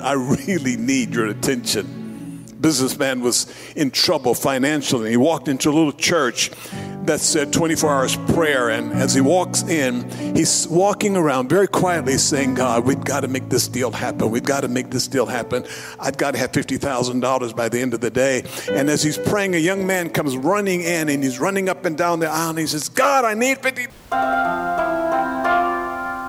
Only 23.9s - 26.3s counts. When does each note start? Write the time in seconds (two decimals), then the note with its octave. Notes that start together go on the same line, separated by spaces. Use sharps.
24.12 C4 F5
24.22 E5
24.33 F5
24.45 F3
24.78 E4 E5
25.12 C4
25.44 F4 D5